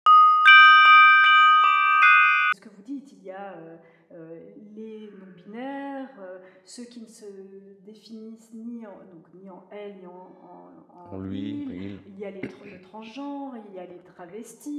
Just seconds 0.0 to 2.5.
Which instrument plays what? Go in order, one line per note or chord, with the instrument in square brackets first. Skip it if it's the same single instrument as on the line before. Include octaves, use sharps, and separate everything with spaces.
[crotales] D#6
G6 D7 F#7
D#6
G6 D7 F#7
D6
F#6 C7 D#7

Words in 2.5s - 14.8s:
ce que vous dites, il y a euh, les non-binaires, euh, ceux qui ne se définissent ni en, donc, ni en elle, ni en, en, lui, il. y a les transgenres, il y a les travestis,